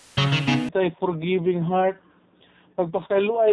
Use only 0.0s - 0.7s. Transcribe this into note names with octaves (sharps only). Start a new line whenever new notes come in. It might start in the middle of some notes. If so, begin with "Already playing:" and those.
C#3 F#3
D#3
C#3 B3 D#4